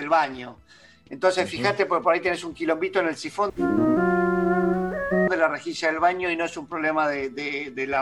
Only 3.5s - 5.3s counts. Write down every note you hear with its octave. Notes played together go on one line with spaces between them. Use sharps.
F#2 F4
G#2
A#2 D#4
B2
F#3 F4
F#4
D#5
C#5
F#3 D#5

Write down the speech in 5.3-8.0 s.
de la rejilla del baño y no es un problema de, de- de la